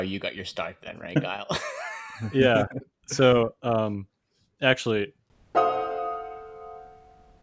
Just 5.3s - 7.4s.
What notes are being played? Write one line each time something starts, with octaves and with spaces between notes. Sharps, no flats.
A4 C5 F5 F#5 D#6